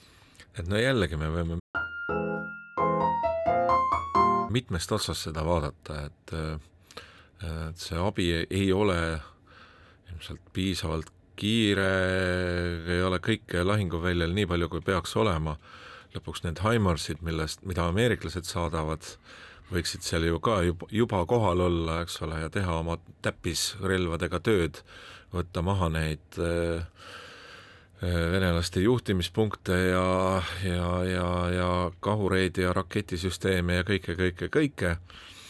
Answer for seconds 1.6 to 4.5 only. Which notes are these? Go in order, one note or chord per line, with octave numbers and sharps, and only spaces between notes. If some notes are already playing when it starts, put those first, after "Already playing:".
F6
E3 G#3 C4 E6
E3 G#3 C4 C6
A#5
E5
A#2 F3 C4 F5
C6
C#6
A#2 G3 A#3 C6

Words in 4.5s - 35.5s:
mitmest otsast seda vaadata, et äh, et see abi ei ole ilmselt piisavalt kiire, ei ole kõike lahinguväljal nii palju, kui peaks olema, lõpuks need HIMARSid, millest, mida ameeriklased saadavad, võiksid seal ju ka juba, juba kohal olla, eks ole, ja teha oma täppisrelvadega tööd, võtta maha neid äh, äh, venelaste juhtimispunkte ja, ja, ja, ja kahureid ja raketisüsteeme ja kõike, kõike, kõike,